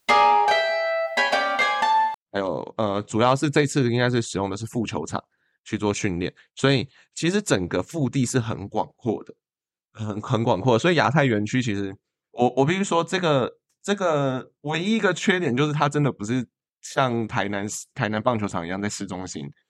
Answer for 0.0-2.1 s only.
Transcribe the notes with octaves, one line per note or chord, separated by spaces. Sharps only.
G#4 A#4 D5 G#5
E5 G5
C#5 G5 G#5 B5
C#4 D5 G5
C5 D5 G#5
A5